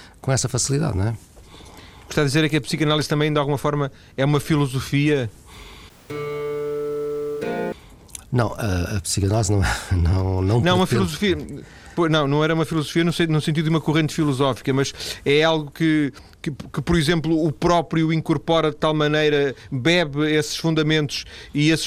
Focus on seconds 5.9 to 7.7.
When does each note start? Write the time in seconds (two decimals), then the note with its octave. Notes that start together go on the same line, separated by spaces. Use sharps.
6.10 D3
7.41 F3 G#3 A#3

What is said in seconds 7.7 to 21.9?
Não, a, a psicanálise não, não, não. Não, uma filosofia. Não, não era uma filosofia no sentido de uma corrente filosófica, mas é algo que, que, que, por exemplo, o próprio incorpora de tal maneira, bebe esses fundamentos e esses